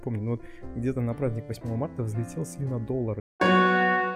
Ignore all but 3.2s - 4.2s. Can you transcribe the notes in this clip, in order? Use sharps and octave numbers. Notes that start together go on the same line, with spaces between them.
F#3 B3 F#4 C#5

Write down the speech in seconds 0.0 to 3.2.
помню. Но вот где-то на праздник 8 марта взлетел сильно доллар